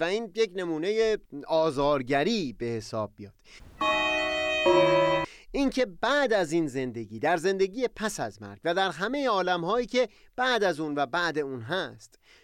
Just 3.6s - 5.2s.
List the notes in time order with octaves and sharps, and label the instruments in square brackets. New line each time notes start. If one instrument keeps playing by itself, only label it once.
[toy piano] D#4 C#6 [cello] F#4 E5 [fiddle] D#5
[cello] D#3 E4 [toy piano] F4 [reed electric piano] C#5